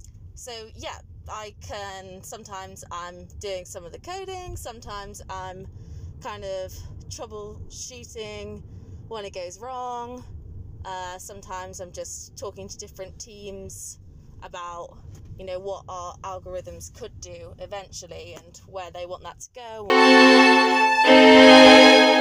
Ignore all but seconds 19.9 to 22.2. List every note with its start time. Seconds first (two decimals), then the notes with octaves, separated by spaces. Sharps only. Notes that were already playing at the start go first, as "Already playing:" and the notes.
Already playing: C4 F#4 A4
19.99 A5
20.71 A5
21.05 C4 D#4 A4
21.41 G#5